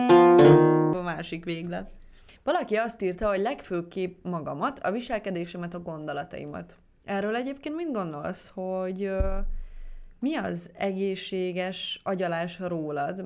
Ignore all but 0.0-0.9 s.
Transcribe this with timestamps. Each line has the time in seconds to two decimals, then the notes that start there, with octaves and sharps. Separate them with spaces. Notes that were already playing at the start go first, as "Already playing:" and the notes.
Already playing: B3
0.09 F3
0.39 D3
0.44 D#3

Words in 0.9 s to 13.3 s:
a másik véglet. Valaki azt írta, hogy legfőképp magamat, a viselkedésemet, a gondolataimat. Erről egyébként mind gondolsz, hogy ö, mi az egészséges agyalás rólad?